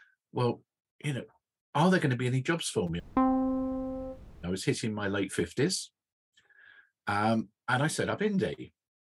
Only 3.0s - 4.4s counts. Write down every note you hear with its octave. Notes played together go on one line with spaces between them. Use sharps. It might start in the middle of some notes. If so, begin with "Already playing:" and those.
C4